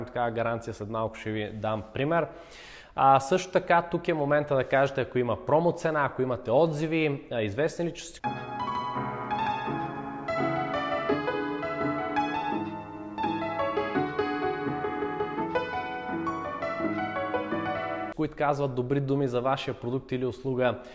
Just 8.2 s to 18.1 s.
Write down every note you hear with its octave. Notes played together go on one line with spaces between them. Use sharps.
C#2 B2 G#5
B5
C#6
B5
C#2 B2 B5
G#5
A5
G#5
D2 C#3 E3
E5
D2 C#3 E3 F#5
F#5
D5
E5
E2 D3 G#4
B4
E5
E2 D3 E5
F#5
G#5
A5
G#2 E3
A5
G#2 E3 G#5
E5
C#5
G#4
E2 D3 F#4
G#4
F#4
E2 D3
G#4
G#4
G#4
F#2 E3 A4
B4
F#5
F#2 E3
C#6
D5
E5
G#2 E3 E5
F#5
C#5
B4
G#2 E3 D5
F#5
E5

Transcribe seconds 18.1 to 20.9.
които казват добри думи за вашия продукт или услуга,